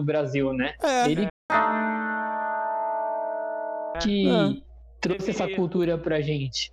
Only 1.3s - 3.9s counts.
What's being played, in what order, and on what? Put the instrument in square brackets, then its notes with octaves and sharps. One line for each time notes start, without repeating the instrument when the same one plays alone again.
[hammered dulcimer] A3 D4 D#4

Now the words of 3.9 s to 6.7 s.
que É. trouxe essa cultura pra gente.